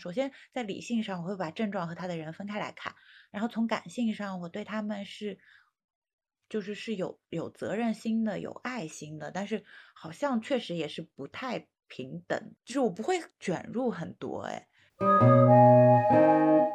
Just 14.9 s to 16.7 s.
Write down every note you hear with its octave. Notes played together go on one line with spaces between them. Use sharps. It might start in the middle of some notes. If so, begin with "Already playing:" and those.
G3 C#5 D#6
B2 A#3
D#5 G#5
D#3 C4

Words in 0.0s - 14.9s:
首先在理性上，我会把症状和他的人分开来看，然后从感性上，我对他们是就是是有有责任心的、有爱心的，但是好像确实也是不太平等，就是我不会卷入很多，哎，